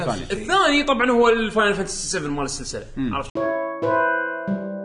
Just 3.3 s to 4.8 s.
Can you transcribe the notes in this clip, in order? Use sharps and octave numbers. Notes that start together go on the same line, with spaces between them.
E4 C#5
E4 B4 C5
G3